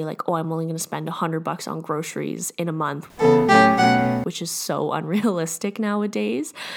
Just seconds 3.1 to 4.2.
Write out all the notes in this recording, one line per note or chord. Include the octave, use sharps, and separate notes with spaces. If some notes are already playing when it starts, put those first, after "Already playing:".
C#3 E3 B3 A4
A2 F#3 A3 C#4 G4
B2 A3 C#4 F#5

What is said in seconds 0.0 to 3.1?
like, oh, I'm only going to spend a hundred bucks on groceries in a month,